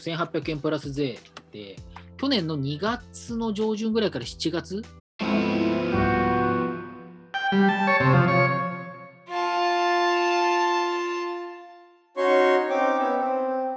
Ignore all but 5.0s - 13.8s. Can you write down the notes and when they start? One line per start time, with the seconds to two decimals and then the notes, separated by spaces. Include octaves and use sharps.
5.21 F3 G#3 A3 B3 C4 E4
5.92 C2 G#2 G3 F#4 G6
7.34 G5
7.52 G3
7.69 A5
7.87 C#5
8.00 C3
8.13 F3
8.28 C#5
9.29 F4 A5
12.17 C#4 D#4 F#4 C#5 C6 C#6
12.70 C4 C#4 D#4 G5 D6
12.99 B3 C#4 E5
13.18 C4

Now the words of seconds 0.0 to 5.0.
1800円プラス税 で。去年の2月の上旬ぐらいから7月